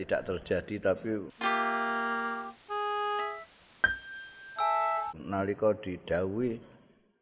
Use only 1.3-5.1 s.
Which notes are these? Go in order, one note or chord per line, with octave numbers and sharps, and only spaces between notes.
A#3 F4 G4 E5
G#4
E5
G6
A4 E5 G#5 E6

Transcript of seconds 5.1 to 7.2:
nalika didawi